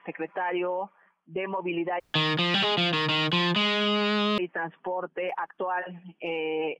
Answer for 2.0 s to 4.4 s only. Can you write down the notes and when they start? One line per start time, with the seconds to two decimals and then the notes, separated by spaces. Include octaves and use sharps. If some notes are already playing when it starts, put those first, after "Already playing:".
2.15 D#3
2.39 F3
2.54 G3
2.62 G#3
2.78 F3
2.93 D#3
3.09 D#3
3.33 F3
3.56 G#3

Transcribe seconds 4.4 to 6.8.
y Transporte actual eh,